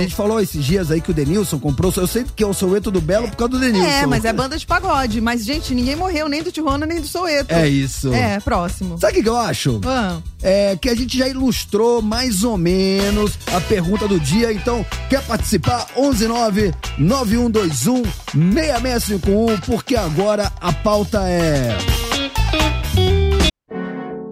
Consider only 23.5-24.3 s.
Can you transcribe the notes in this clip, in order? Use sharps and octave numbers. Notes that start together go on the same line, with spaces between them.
D#3 F#3 A3 C4 F#4
A3